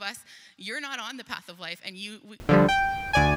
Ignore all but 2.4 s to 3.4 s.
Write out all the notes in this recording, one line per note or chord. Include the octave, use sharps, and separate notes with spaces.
D3 F3 G3
G5
D2 D5 G#5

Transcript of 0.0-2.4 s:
us, You're not on the path of life, and you,